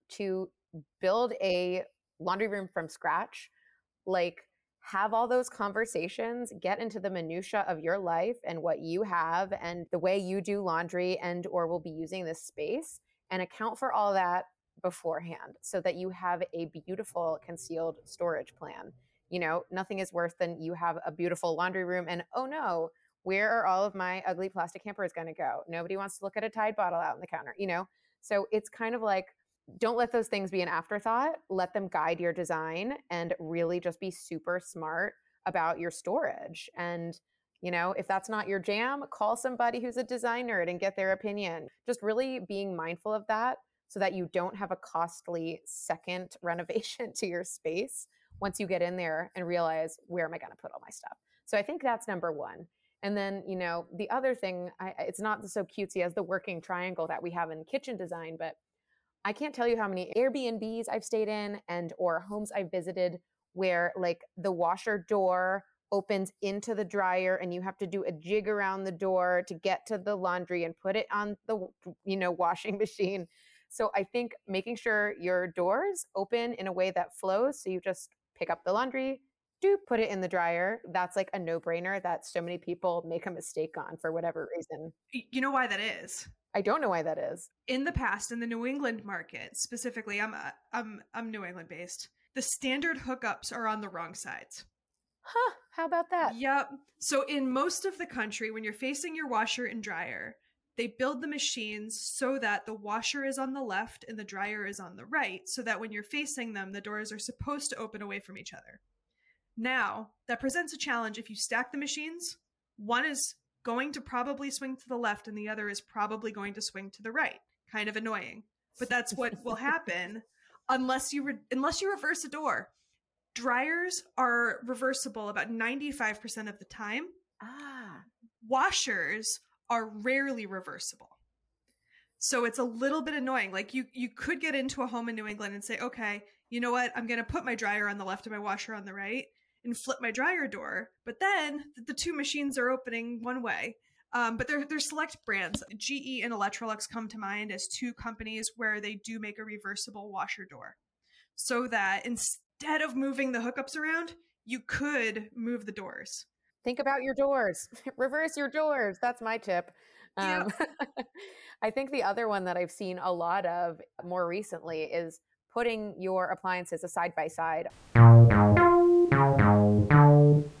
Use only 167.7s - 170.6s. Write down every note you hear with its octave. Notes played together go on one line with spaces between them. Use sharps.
A#2
G#2
F4
C#3
G#2
D3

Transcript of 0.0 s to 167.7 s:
to build a laundry room from scratch, like have all those conversations, get into the minutia of your life and what you have and the way you do laundry and or will be using this space and account for all that beforehand so that you have a beautiful concealed storage plan you know, nothing is worse than you have a beautiful laundry room and oh no, where are all of my ugly plastic hampers going to go? Nobody wants to look at a Tide bottle out on the counter, you know? So it's kind of like don't let those things be an afterthought. Let them guide your design and really just be super smart about your storage. And, you know, if that's not your jam, call somebody who's a designer and get their opinion. Just really being mindful of that so that you don't have a costly second renovation to your space once you get in there and realize where am I going to put all my stuff. So I think that's number one. And then, you know, the other thing, I, it's not so cutesy as the working triangle that we have in kitchen design, but I can't tell you how many Airbnbs I've stayed in and or homes I've visited where like the washer door opens into the dryer and you have to do a jig around the door to get to the laundry and put it on the you know washing machine. So I think making sure your doors open in a way that flows so you just pick up the laundry, do put it in the dryer. That's like a no-brainer that so many people make a mistake on for whatever reason. You know why that is? I don't know why that is. in the past in the New England market specifically I'm uh, I'm I'm New England based the standard hookups are on the wrong sides. Huh, how about that? Yep. So in most of the country when you're facing your washer and dryer they build the machines so that the washer is on the left and the dryer is on the right so that when you're facing them the doors are supposed to open away from each other. Now, that presents a challenge if you stack the machines. One is going to probably swing to the left and the other is probably going to swing to the right. Kind of annoying. But that's what will happen unless you re- unless you reverse a door. Dryers are reversible about 95% of the time. Ah, Washers are rarely reversible. So it's a little bit annoying. Like you you could get into a home in New England and say, "Okay, you know what? I'm going to put my dryer on the left and my washer on the right and flip my dryer door." But then the two machines are opening one way. Um, but they're select brands. GE and Electrolux come to mind as two companies where they do make a reversible washer door, so that instead of moving the hookups around, you could move the doors. Think about your doors. Reverse your doors. That's my tip. Um, I think the other one that I've seen a lot of more recently is putting your appliances side by side